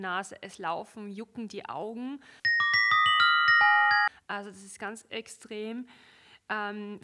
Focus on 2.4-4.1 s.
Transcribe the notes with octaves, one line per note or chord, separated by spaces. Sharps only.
A#6
D6
B6
D#6
F#7
F6
A#6
G#5
G#6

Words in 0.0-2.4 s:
Nase, es laufen, jucken die Augen.